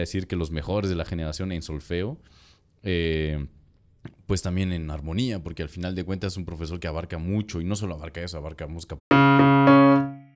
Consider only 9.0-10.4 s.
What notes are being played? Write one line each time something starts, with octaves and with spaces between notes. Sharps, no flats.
C#3
C#3
C#4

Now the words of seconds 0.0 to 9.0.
decir que los mejores de la generación en solfeo, eh, pues también en armonía, porque al final de cuentas es un profesor que abarca mucho y no solo abarca eso, abarca música